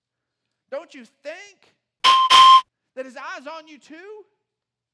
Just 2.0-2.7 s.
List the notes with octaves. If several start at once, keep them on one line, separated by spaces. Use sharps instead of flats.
C6
C6